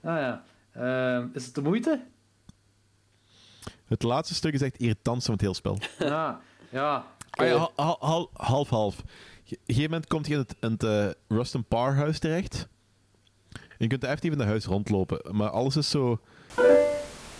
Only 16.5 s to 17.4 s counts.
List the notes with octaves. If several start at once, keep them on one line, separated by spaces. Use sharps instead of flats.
B4
D5
D4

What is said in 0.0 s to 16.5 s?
ah ja. Ehm, is het de moeite? Het laatste stuk is echt het irritantste van het hele spel. Ja. Ja. Ah ja, hal- hal- half-half. Op een gegeven moment komt je in het, in het eh, Parr huis terecht. En je kunt effectief in het huis rondlopen, maar alles is zo